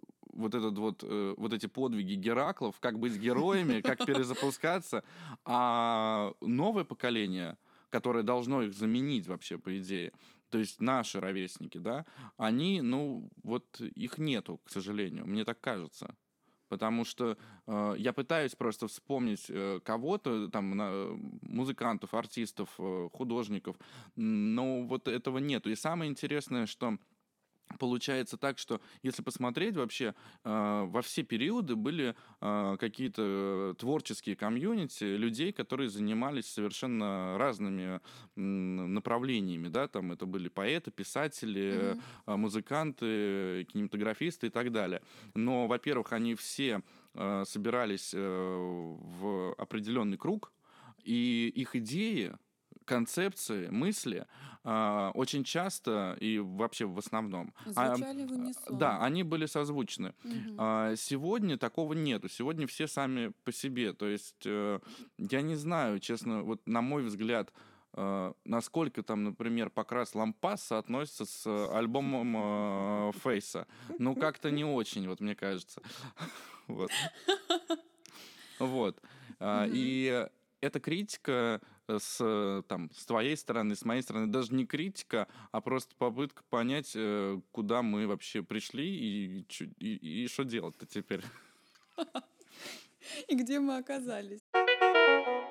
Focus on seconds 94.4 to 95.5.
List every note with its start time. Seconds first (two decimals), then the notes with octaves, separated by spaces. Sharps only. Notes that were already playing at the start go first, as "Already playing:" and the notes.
94.54 F#4 A#4
94.68 B4
94.81 F#4 A#4
94.94 E4 A#4
95.07 C#4
95.26 B3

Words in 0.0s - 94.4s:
вот этот вот, э, вот эти подвиги Гераклов, как быть героями, как перезапускаться, а новое поколение, которое должно их заменить вообще, по идее, то есть наши ровесники, да, они, ну, вот их нету, к сожалению, мне так кажется. Потому что э, я пытаюсь просто вспомнить э, кого-то, там, на, музыкантов, артистов, э, художников, но вот этого нету. И самое интересное, что Получается так, что если посмотреть вообще, э, во все периоды были э, какие-то творческие комьюнити людей, которые занимались совершенно разными направлениями, да, там это были поэты, писатели, mm-hmm. музыканты, кинематографисты и так далее. Но, во-первых, они все э, собирались в определенный круг, и их идеи концепции, мысли э, очень часто и вообще в основном... А, Звучали а, в унисон. Да, они были созвучны. Угу. А, сегодня такого нету. Сегодня все сами по себе. То есть э, я не знаю, честно, вот на мой взгляд, э, насколько там, например, Покрас Лампас соотносится с альбомом э, Фейса. Ну, как-то не очень, вот мне кажется. Вот. Вот. Mm-hmm. И эта критика с, там, с твоей стороны, с моей стороны, даже не критика, а просто попытка понять, э, куда мы вообще пришли и, и, и что делать-то теперь. И где мы оказались.